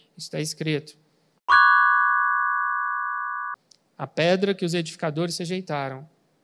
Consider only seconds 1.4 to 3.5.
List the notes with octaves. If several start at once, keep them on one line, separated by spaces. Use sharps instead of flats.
B5 C#6 D6 F#6 G#6